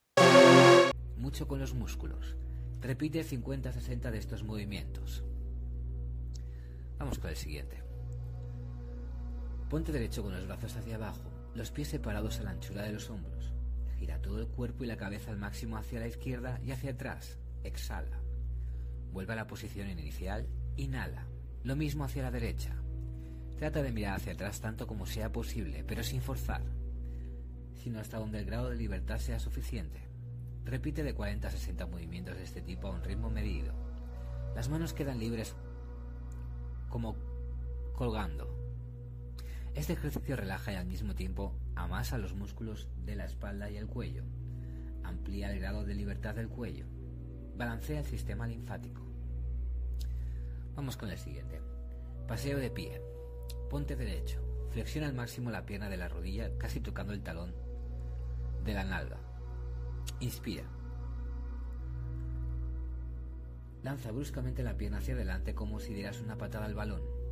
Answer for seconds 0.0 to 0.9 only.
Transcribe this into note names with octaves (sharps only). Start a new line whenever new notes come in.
C3 F3 C#5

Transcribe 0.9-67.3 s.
mucho con los músculos. Repite 50-60 de estos movimientos. Vamos con el siguiente. Ponte derecho con los brazos hacia abajo, los pies separados a la anchura de los hombros. Gira todo el cuerpo y la cabeza al máximo hacia la izquierda y hacia atrás. Exhala. Vuelve a la posición inicial. Inhala. Lo mismo hacia la derecha. Trata de mirar hacia atrás tanto como sea posible, pero sin forzar, sino hasta donde el grado de libertad sea suficiente. Repite de 40 a 60 movimientos de este tipo a un ritmo medido. Las manos quedan libres como colgando. Este ejercicio relaja y al mismo tiempo amasa los músculos de la espalda y el cuello. Amplía el grado de libertad del cuello. Balancea el sistema linfático. Vamos con el siguiente. Paseo de pie. Ponte derecho. Flexiona al máximo la pierna de la rodilla, casi tocando el talón de la nalga. Inspira. Lanza bruscamente la pierna hacia adelante como si dieras una patada al balón.